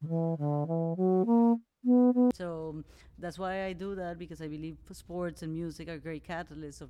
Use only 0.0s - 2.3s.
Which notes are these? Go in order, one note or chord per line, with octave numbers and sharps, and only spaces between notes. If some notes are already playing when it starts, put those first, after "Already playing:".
D3
E3
D3
E3
F#3
A#3
B3
B3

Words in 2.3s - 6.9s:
So that's why I do that because I believe sports and music are great catalysts of